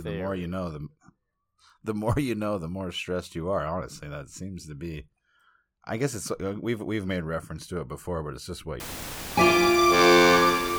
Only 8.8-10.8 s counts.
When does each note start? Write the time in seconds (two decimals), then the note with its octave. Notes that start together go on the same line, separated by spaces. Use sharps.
9.37 F4 E5 G#5 D6
9.88 F2